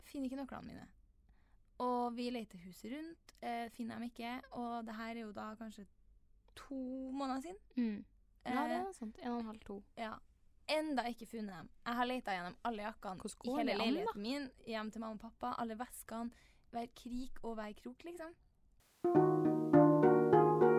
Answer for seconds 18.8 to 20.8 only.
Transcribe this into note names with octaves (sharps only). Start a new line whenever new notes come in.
F4
D#3 D#4 F#4
A#3 D#4
D#3 D4 F4
A#3 F#4 A#4
D#3 F4 G#4
A#3 F#4 A#4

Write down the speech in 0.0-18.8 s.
finner ikke nøklene mine. Og vi leter huset rundt, eh, finner dem ikke. Og det her er jo da kanskje to måneder siden. Mm. Ja, det Eh, er sant. En og en halv, to. ja. Enda ikke funnet dem. Jeg har leita gjennom alle jakkene i hele leiligheten min, hjem til mamma og pappa, alle veskene, hver krik og hver krok, liksom.